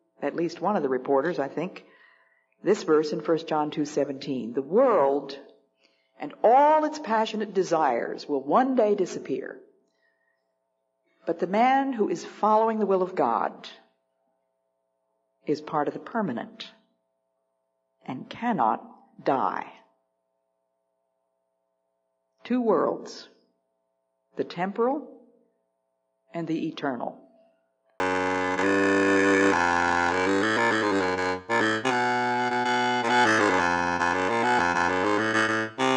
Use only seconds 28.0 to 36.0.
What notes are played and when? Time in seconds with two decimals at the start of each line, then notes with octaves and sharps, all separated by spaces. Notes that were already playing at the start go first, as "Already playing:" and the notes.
Already playing: F#2
28.57 F#2
28.63 G2
29.53 F2
30.12 F#2
30.27 G2
30.42 A2
30.57 A#2
30.72 A2
30.82 G#2
30.92 G2
31.01 F#2
31.17 F#2
31.50 A#2
31.61 A2
31.85 C3
31.91 B2
32.51 B2
32.65 B2
33.03 A#2
33.09 B2
33.25 A2
33.40 G#2
33.49 F#2
33.59 F2
33.99 F2
34.14 F#2
34.30 A#2
34.43 B2
34.59 F2
34.74 F2
34.89 F#2
35.04 G#2
35.18 A2
35.33 A2
35.48 A2
35.79 C3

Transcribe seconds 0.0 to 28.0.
at least one of the reporters, I think, this verse in 1 John 2:17. The world and all its passionate desires will one day disappear. But the man who is following the will of God is part of the permanent and cannot die. Two worlds, the temporal and the eternal,